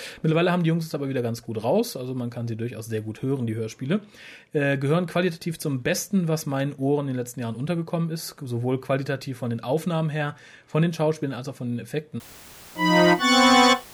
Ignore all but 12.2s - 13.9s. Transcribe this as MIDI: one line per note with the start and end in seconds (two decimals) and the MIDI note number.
12.78 13.13 53
12.78 13.13 63
12.78 13.13 83
13.20 13.72 59
13.20 13.72 60
13.20 13.72 85
13.20 13.72 90
13.20 13.72 93